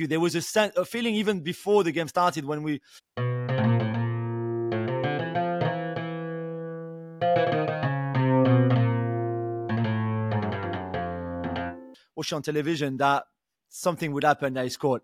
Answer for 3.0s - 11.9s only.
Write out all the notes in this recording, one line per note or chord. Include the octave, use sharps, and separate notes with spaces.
B2
C3
A2
A#2
A2
A#2
A2
C3
D3
E3
F3
D#3
E3
E3
F3
E3
E3
D#3
D#3
C#3
C3
B2
B2
A#2
A2
A#2
A2
G#2
F#2
G2
F2
F#2
F2
E2
F2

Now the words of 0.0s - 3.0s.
There was a, sense, a feeling even before the game started when we